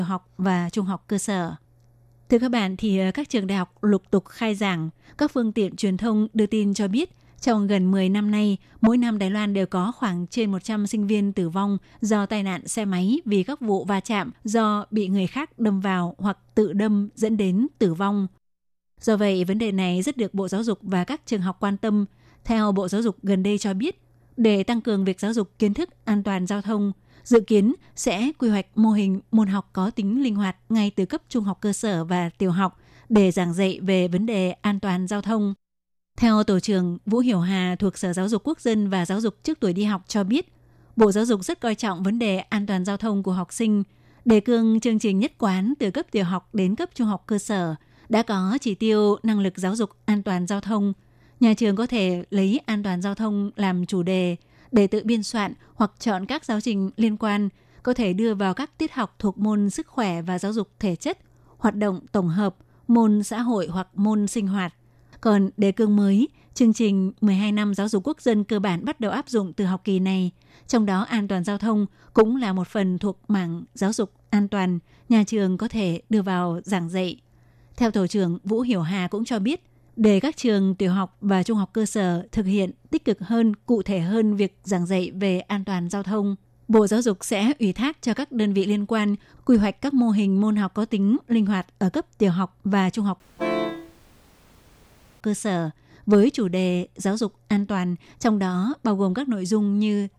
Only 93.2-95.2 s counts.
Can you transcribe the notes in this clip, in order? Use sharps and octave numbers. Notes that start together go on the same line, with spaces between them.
D3 F3 A3 E4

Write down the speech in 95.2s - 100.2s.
cơ sở với chủ đề giáo dục an toàn, trong đó bao gồm các nội dung như